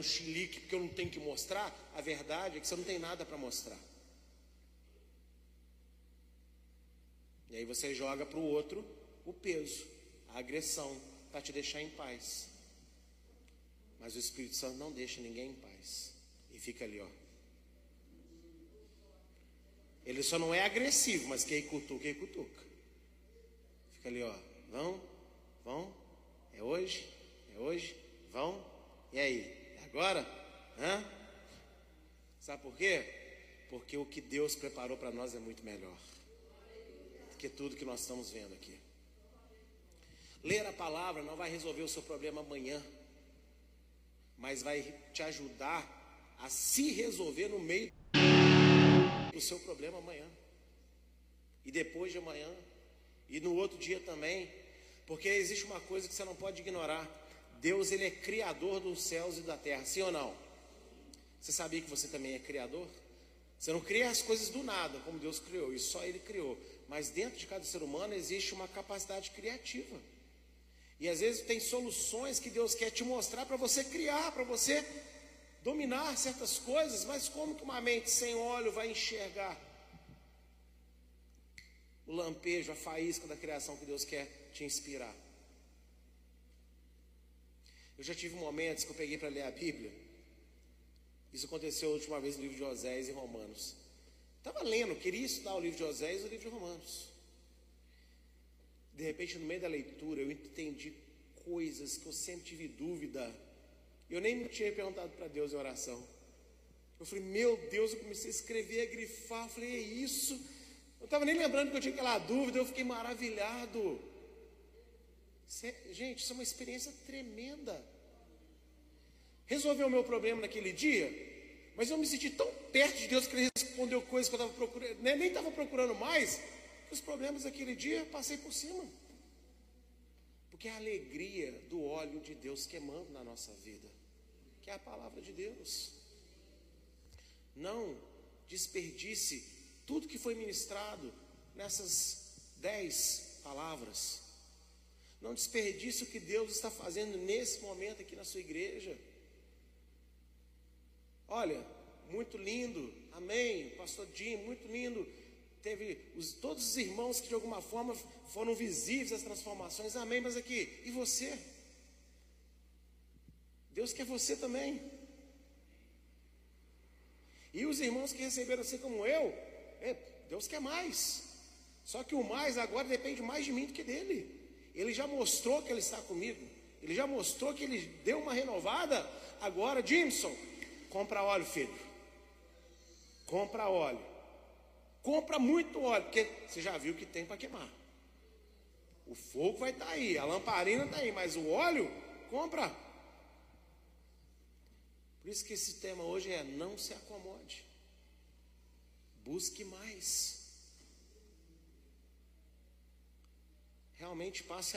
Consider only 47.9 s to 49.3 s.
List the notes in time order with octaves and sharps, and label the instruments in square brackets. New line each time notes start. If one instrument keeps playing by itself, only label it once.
[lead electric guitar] D3 F#3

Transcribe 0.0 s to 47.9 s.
chilique porque eu não tenho que mostrar, a verdade é que você não tem nada para mostrar. E aí você joga para o outro o peso, a agressão para te deixar em paz. Mas o Espírito Santo não deixa ninguém em paz. E fica ali, ó. Ele só não é agressivo, mas quem cutuca, quem cutuca. Fica ali, ó. Vão, vão. É hoje, é hoje, vão. E aí? É agora? Hã? Sabe por quê? Porque o que Deus preparou para nós é muito melhor do que tudo que nós estamos vendo aqui. Ler a palavra não vai resolver o seu problema amanhã, mas vai te ajudar a se resolver no meio